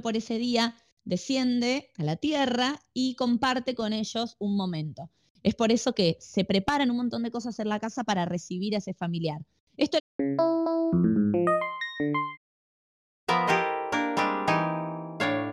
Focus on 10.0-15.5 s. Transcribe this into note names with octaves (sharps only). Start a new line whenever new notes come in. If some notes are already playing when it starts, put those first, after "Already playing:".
C#3
E4
E4
F2
A2
G#2
F3
D#5
C6
A#6
D3
C6
F3 B3 A#4 E5
E4 G4 A4 A#4 C5 D#5
A#3 D4 A#4
G3 G#3 C4 D4 G4
E3 D#4 G4 G#5
A2 D4 C#5 F5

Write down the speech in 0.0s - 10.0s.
por ese día, desciende a la tierra y comparte con ellos un momento. Es por eso que se preparan un montón de cosas en la casa para recibir a ese familiar. Esto